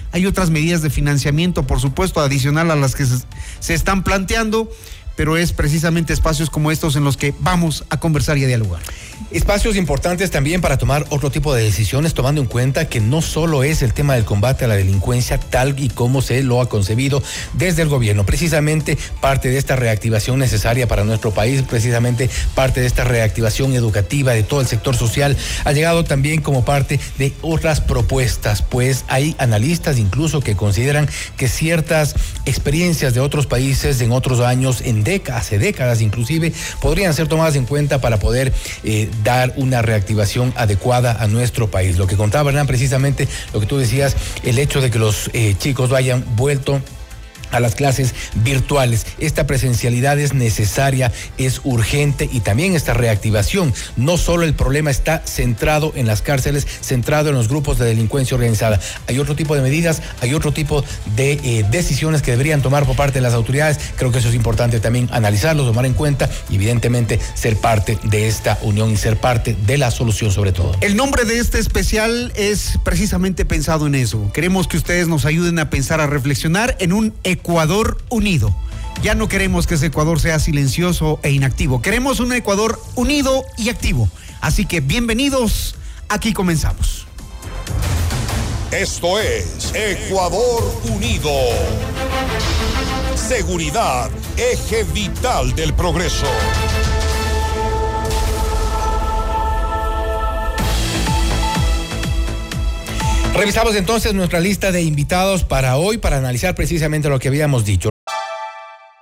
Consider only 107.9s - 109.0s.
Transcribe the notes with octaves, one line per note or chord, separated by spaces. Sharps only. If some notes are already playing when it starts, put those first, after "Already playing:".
E5 G5 A5 D6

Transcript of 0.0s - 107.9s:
Hay otras medidas de financiamiento, por supuesto, adicional a las que se están planteando pero es precisamente espacios como estos en los que vamos a conversar y a dialogar. Espacios importantes también para tomar otro tipo de decisiones, tomando en cuenta que no solo es el tema del combate a la delincuencia tal y como se lo ha concebido desde el gobierno, precisamente parte de esta reactivación necesaria para nuestro país, precisamente parte de esta reactivación educativa de todo el sector social, ha llegado también como parte de otras propuestas, pues hay analistas incluso que consideran que ciertas experiencias de otros países en otros años en décadas, hace décadas inclusive, podrían ser tomadas en cuenta para poder eh, dar una reactivación adecuada a nuestro país. Lo que contaba Hernán, precisamente lo que tú decías, el hecho de que los eh, chicos vayan vuelto a las clases virtuales. Esta presencialidad es necesaria, es urgente y también esta reactivación. No solo el problema está centrado en las cárceles, centrado en los grupos de delincuencia organizada. Hay otro tipo de medidas, hay otro tipo de eh, decisiones que deberían tomar por parte de las autoridades. Creo que eso es importante también analizarlo, tomar en cuenta y evidentemente ser parte de esta unión y ser parte de la solución sobre todo. El nombre de este especial es precisamente pensado en eso. Queremos que ustedes nos ayuden a pensar, a reflexionar en un Ecuador unido. Ya no queremos que ese Ecuador sea silencioso e inactivo. Queremos un Ecuador unido y activo. Así que bienvenidos. Aquí comenzamos. Esto es Ecuador Unido. Seguridad, eje vital del progreso. Revisamos entonces nuestra lista de invitados para hoy para analizar precisamente lo que habíamos dicho,